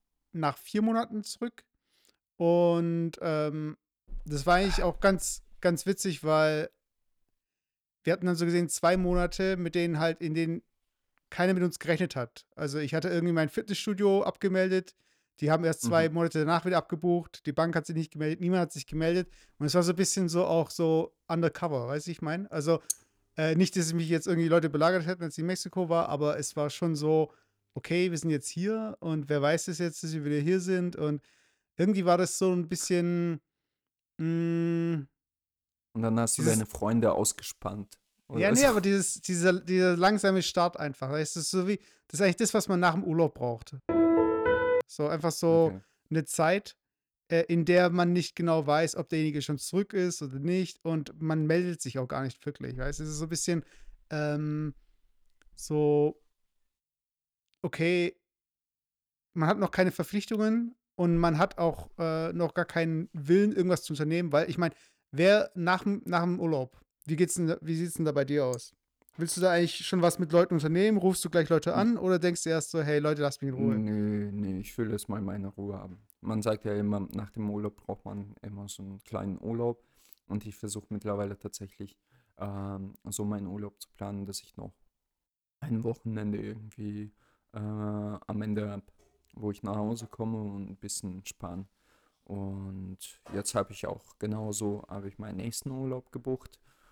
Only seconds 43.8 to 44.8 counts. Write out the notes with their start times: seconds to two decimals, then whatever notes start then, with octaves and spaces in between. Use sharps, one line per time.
43.89 E4
44.17 A4
44.46 B4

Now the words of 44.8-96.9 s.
So einfach so Okay. Eine Zeit, äh, in der man nicht genau weiß, ob derjenige schon zurück ist oder nicht. Und man meldet sich auch gar nicht wirklich. Weißt? Es ist so ein bisschen ähm, so, okay, man hat noch keine Verpflichtungen und man hat auch äh, noch gar keinen Willen, irgendwas zu unternehmen, weil ich meine, wer nach, dem- Urlaub, wie geht's denn, wie denn da bei dir aus? Willst du da eigentlich schon was mit Leuten unternehmen? Rufst du gleich Leute an oder denkst du erst so, hey Leute, lasst mich in Ruhe? Nee, nee, ich will erst mal meine Ruhe haben. Man sagt ja immer, nach dem Urlaub braucht man immer so einen kleinen Urlaub. Und ich versuche mittlerweile tatsächlich ähm, so meinen Urlaub zu planen, dass ich noch ein Wochenende irgendwie äh, am Ende habe, wo ich nach Hause komme und ein bisschen sparen. Und jetzt habe ich auch genauso, habe ich meinen nächsten Urlaub gebucht